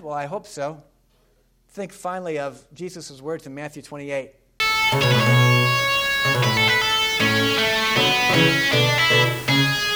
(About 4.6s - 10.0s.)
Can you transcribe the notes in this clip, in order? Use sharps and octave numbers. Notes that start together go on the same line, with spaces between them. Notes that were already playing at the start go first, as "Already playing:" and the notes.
Already playing: A4
C#3
B2 C#5
A2 B4
C#5
B2
C#3
B2
A2 B4
A4
B4
A4
A2 C#4
A3
D3 F#3 B3
F#3
C#3 E3 C#4
B2 D3 D4
E4
B2 D3
C#3 G#4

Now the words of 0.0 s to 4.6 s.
Well, I hope so. Think finally of Jesus' words in Matthew 28